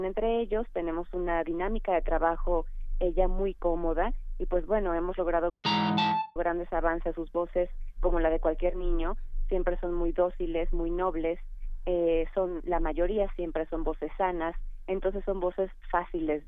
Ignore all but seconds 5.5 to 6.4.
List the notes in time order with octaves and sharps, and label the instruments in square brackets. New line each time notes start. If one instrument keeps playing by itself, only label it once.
[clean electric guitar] G#2 E3 G#3 A#5
A5